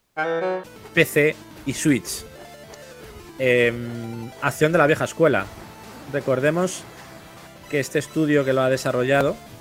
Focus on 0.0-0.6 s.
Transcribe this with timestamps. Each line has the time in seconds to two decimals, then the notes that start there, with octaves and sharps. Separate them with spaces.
0.17 D#3
0.24 E3
0.41 F#3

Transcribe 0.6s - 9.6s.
PC y Switch. Em, acción de la vieja escuela. Recordemos que este estudio que lo ha desarrollado,